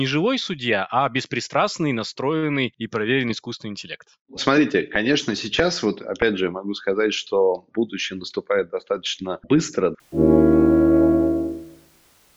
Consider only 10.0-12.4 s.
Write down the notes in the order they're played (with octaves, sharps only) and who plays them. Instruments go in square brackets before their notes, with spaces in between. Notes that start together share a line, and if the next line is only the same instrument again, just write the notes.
[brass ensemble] D#2 C#4 E4